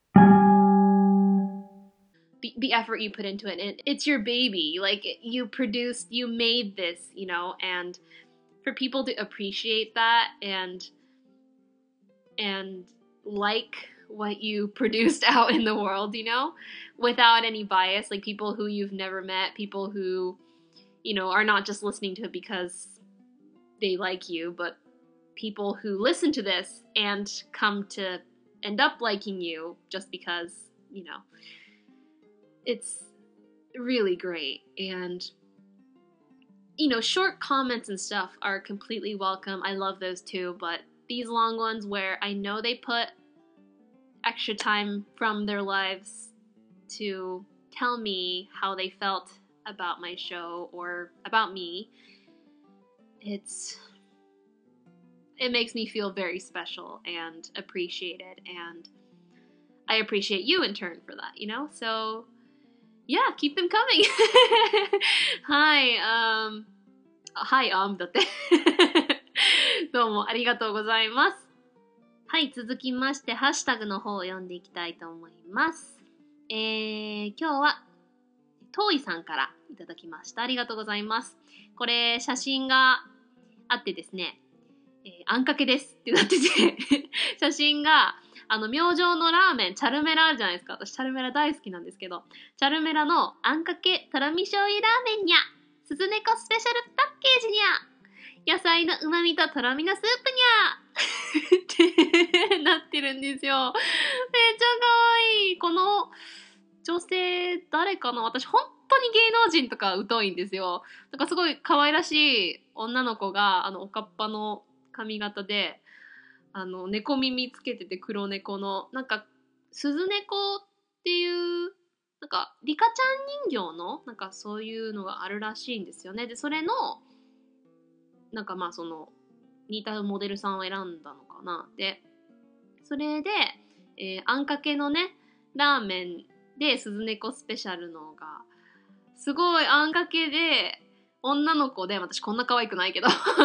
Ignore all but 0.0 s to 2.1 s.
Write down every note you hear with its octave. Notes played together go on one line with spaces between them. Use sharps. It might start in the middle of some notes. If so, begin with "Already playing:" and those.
G3 G#5